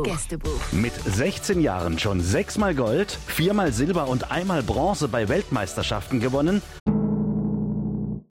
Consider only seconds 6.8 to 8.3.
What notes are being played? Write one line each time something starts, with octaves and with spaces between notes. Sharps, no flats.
B1 D#3 G#3 A3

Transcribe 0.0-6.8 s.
Gästebuch. Mit 16 Jahren schon sechsmal Gold, viermal Silber und einmal Bronze bei Weltmeisterschaften gewonnen,